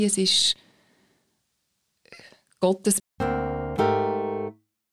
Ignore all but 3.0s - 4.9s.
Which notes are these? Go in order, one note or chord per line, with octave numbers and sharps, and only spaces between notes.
D2 A#3 C4
G#2 A3 G4 A#4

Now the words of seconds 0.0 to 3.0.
es ist Gottes